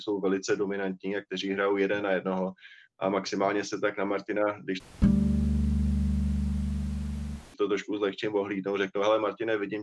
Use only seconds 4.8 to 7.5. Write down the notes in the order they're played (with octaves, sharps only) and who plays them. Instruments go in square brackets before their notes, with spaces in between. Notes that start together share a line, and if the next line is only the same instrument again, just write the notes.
[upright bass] D2 G3